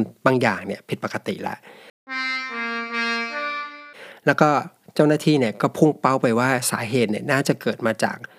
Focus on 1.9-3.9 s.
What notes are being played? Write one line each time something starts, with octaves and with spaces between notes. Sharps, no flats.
C4
A#3
A#3
D4